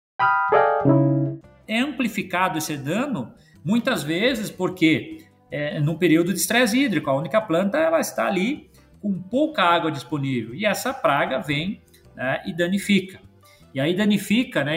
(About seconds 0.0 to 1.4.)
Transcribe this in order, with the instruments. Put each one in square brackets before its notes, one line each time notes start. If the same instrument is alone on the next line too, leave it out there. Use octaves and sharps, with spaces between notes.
[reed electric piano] G5 B5 D#6 F6
G#4 A4 D5 D#5 F5 G5
C#3 D#4 E4